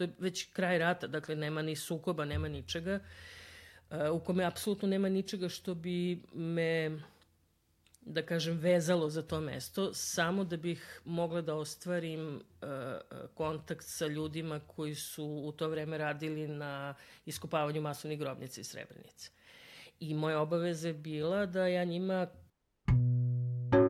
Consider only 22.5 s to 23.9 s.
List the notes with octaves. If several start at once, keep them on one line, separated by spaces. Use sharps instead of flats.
B2
A2 C#4 F#4 C#5